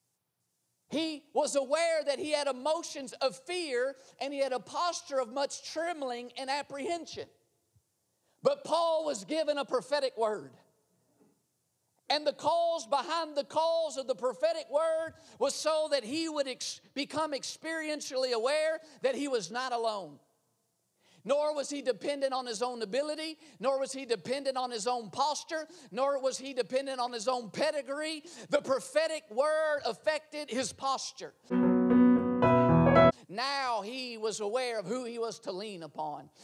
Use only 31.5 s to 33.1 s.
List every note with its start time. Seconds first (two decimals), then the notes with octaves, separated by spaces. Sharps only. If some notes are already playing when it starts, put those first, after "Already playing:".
Already playing: F#3 B3
31.63 F#3
31.90 B3
32.16 B3
32.42 B2 B4 E5
32.69 E2
32.86 C#5
32.95 B2 B4 E5